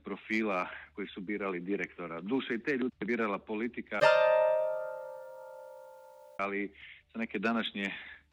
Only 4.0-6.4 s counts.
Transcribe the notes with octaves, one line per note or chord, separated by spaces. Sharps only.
C5 D5 D#5 A5 A#5 F6